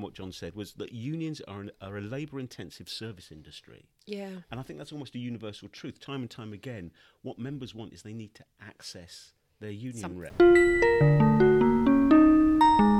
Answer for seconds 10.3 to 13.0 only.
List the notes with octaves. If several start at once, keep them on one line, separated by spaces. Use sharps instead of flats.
F4
B6
A#4
D3
A3
F#4
A#3
C#4
D#4
A#5
G#3